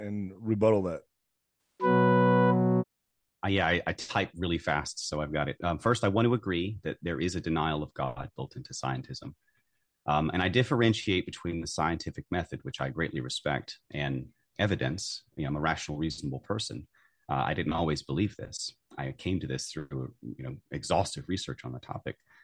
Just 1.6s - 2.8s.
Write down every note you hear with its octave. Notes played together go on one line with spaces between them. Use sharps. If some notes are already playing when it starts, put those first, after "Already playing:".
B2 F#3 B4